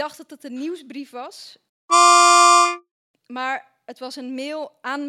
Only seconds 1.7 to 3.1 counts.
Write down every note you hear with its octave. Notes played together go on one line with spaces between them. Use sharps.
F4 D6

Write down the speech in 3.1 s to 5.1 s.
maar het was een mail aan